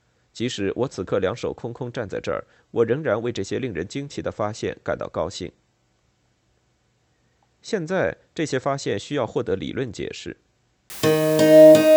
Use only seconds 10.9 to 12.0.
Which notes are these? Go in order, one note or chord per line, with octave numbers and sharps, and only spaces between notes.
D#3
D#4
D#4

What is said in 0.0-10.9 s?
即使我此刻两手空空站在这儿，我仍然为这些令人惊奇的发现感到高兴。现在，这些发现需要获得理论解释。